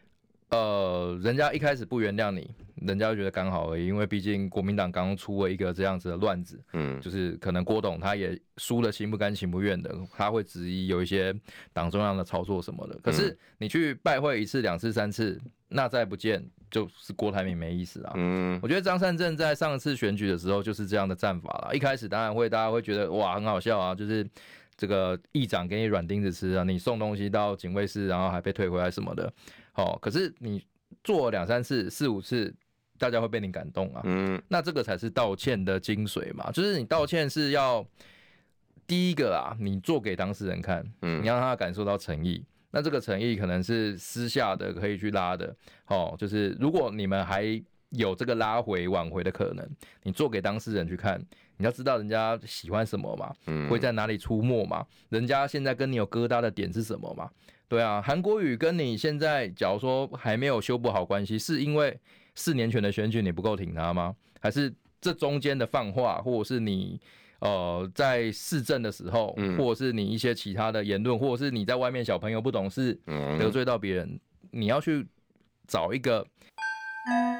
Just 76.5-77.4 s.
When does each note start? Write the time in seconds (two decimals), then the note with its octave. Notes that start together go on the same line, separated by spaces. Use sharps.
76.58 A5 G6
77.07 B3 F5 G#6 A6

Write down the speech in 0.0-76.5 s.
呃，人家一开始不原谅你，人家就觉得刚好而已，因为毕竟国民党刚出了一个这样子的乱子，嗯，就是可能郭董他也输了，心不甘情不愿的，他会质疑有一些党中央的操作什么的。可是你去拜会一次、两次、三次，那再不见就是郭台铭没意思啊。嗯，我觉得张善政在上次选举的时候就是这样的战法了。一开始当然会大家会觉得哇很好笑啊，就是这个议长给你软钉子吃啊，你送东西到警卫室，然后还被退回来什么的。哦，可是你做两三次、四五次，大家会被你感动啊。嗯，那这个才是道歉的精髓嘛，就是你道歉是要第一个啊，你做给当事人看，嗯，你让他感受到诚意。那这个诚意可能是私下的，可以去拉的。哦，就是如果你们还有这个拉回挽回的可能，你做给当事人去看，你要知道人家喜欢什么嘛，嗯，会在哪里出没嘛，人家现在跟你有疙瘩的点是什么嘛。对啊，韩国瑜跟你现在假如说还没有修补好关系，是因为四年前的选举你不够挺他吗？还是这中间的放话，或者是你呃在市政的时候，或者是你一些其他的言论，或者是你在外面小朋友不懂事得罪到别人，你要去找一个